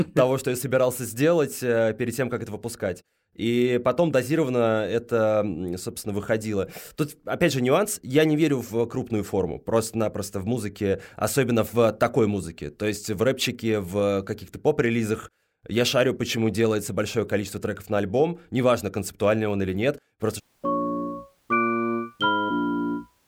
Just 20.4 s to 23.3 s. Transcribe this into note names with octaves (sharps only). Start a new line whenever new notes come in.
A#1 C#5 C#6
A#2 D6 F#6 D7
G#2 B5 F6 G7
A#1